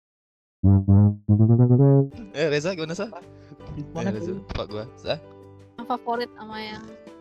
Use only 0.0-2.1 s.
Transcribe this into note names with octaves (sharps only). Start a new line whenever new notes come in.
F#2
G2
G2
G#2
G#2
A2
A#2
B2
B2
C#3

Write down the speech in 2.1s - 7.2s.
Eh, Reza gimana sah? Eh, Mana Reza, tuh? Pak gua. Sah? Yang favorit sama yang